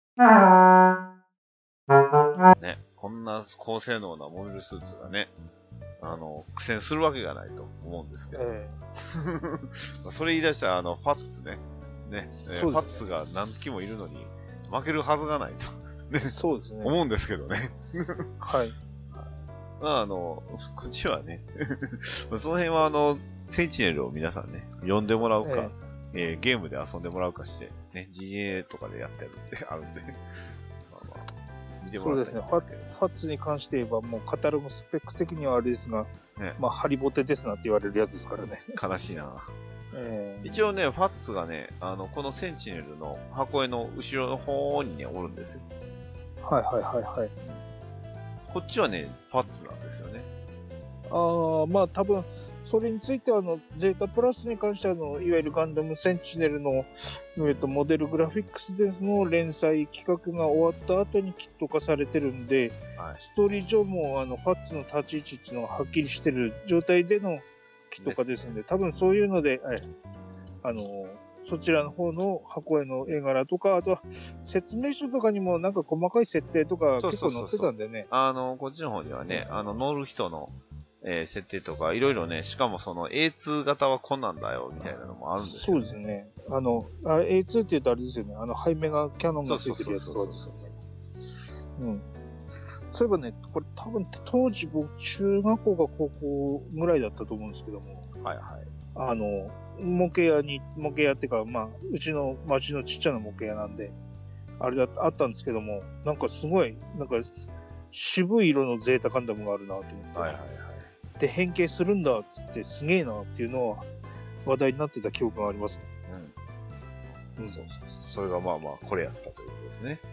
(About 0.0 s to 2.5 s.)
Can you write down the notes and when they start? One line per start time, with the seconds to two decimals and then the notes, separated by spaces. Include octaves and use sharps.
0.19 B3
0.28 A3
0.36 G3
0.45 F#3
1.90 C#3
2.12 D3
2.37 F#3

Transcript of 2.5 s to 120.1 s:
ね。こんな高性能なモビルスーツがね、あの、苦戦するわけがないと思うんですけど、えそれ言い出したら、あの、ファッツね。ね。えーファッツが何機もいるのに、負けるはずがないと、えそうですね。思うんですけどね。はい。まあ、あの、こっちはね、その辺はあの、センチネルを皆さんね、呼んでもらうか、えーゲームで遊んでもらうかして、ね、GA とかでやってるって あるんで、ま あまあ、見てもらいそうですね。ファッツに関して言えば、もうカタログスペック的にはあれですが、ねまあ、ハリボテですなって言われるやつですからね。悲しいな。ええ一応ね、ファッツがね、あの、このセンチネルの箱絵の後ろの方にね、おるんですよ。はいはいはいはい。こっちはね、ファッツなんですよね。ああ、まあ多分、それについては、あの、ゼータプラスに関しては、あの、いわゆるガンダムセンチネルの、えっと、モデルグラフィックスでの連載企画が終わった後にキット化されてるんで、はい。ストーリー上も、あの、ファッツの立ち位置っていうのがはっきりしてる状態でのキット化ですんで、多分そういうので、えあの、そちらの方の箱絵の絵柄とか、あとは説明書とかにもなんか細かい設定とか結構載ってたんでね。あの、こっちの方にはね、あの、乗る人の、えー設定とか、いろいろね、しかもその A2 型はこんなんだよ、みたいなのもあるんですそうよ、ですね。あの、あれ A2 って言うとあれですよね。あの、背面がキャノンがついうてるやつそうですよね。うん。そういえばね、これ多分当時僕中学校か高校ぐらいだったと思うんですけども、はいはい。あの、模型屋に、模型屋っていうか、まあ、うちの町のちっちゃな模型屋なんで、あれだった、あったんですけども、なんかすごい、なんか、渋い色のゼータガンダムがあるなと思って、はいはいはい。で、変形するんだっつって、すげえなっていうのは、話題になってた記憶があります。うん。そうそうそう。それがまあまあ、これやったということですね。